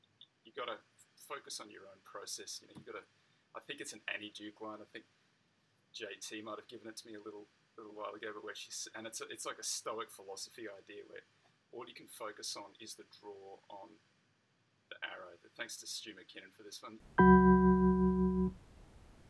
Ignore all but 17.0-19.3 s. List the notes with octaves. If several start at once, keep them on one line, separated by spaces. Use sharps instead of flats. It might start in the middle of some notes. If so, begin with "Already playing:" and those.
C#2 F#3 F#4 B5 G6